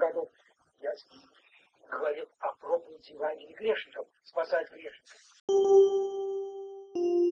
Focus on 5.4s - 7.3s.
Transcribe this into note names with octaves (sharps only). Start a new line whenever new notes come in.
G4
G4
F4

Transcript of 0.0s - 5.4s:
году я говорил о проповеди Евангелия грешников, спасать грешников.